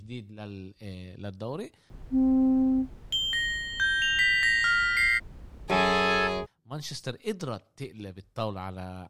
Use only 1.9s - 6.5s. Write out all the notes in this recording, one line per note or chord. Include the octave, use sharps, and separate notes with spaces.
C4
G7
A#6
G6
F7
B6
A#6
F6
C7
F#2 G#4 A4 G#5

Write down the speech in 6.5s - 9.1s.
مانشستر قدرت تقلب الطاولة على